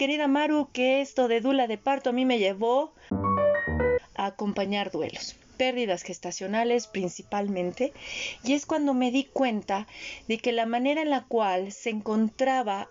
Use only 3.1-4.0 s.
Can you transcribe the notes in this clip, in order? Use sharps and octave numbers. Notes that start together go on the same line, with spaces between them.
G2
C#6
D5
A#6
D#2
B4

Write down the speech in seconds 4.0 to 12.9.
a acompañar duelos pérdidas gestacionales principalmente, y es cuando me di cuenta de que la manera en la cual se encontraba